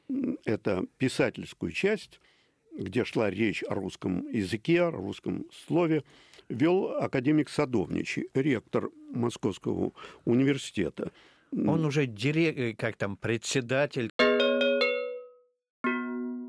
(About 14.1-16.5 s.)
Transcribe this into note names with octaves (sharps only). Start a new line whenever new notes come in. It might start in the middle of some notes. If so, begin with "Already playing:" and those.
B3 G#4 B4 D#5
C#5
C#5
B4
B3 F#4